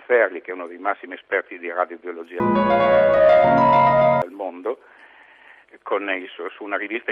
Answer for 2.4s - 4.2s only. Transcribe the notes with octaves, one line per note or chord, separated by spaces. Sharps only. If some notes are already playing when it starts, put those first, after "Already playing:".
Already playing: A#2 F3 G#3 B4
C#5
F5
C#5
D#5
C#5
D#5
F5
C#3 F3 A#3 C#4 A#5
B5
F5
D#5
F5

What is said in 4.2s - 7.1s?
al mondo, il, su una rivista